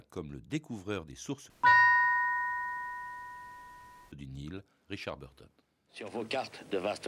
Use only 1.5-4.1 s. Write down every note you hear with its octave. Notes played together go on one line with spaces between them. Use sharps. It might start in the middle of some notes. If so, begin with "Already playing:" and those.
B5 F#6 A#6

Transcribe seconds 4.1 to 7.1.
du Nil, Richard Burton. Sur vos cartes, de vastes